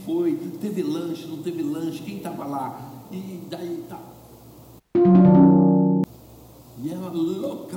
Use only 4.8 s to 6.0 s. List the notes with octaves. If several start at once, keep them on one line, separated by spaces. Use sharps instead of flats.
F4
F#3
D4
D#3
C#4